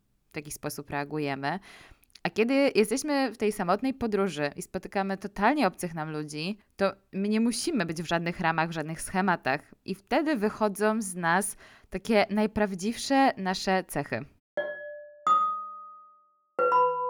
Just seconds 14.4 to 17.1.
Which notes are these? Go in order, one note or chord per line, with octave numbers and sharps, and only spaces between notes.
D5
D#6
B4
B5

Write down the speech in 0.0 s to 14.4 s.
w jakiś sposób reagujemy. A kiedy jesteśmy w tej samotnej podróży i spotykamy totalnie obcych nam ludzi, to my nie musimy być w żadnych ramach, w żadnych schematach, i wtedy wychodzą z nas takie najprawdziwsze nasze cechy.